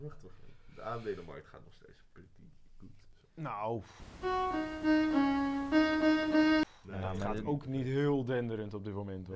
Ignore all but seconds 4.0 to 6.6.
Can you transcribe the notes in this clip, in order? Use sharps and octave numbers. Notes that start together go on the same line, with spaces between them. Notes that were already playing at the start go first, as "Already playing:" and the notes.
F#4
D#4
D#4
C#4
D#4
D#4
D#4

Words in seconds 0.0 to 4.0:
Wacht toch even. De aandelenmarkt gaat nog steeds pretty. Nou,